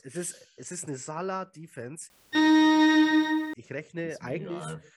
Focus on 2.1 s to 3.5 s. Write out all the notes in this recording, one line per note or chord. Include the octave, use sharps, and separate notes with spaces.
D#4 A#6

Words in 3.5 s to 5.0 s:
Ich rechne eigentlich, egal.